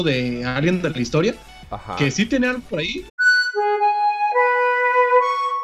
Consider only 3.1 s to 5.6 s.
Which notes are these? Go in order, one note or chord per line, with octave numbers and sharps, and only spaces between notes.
F#6
G#4
G#5
B4
C#6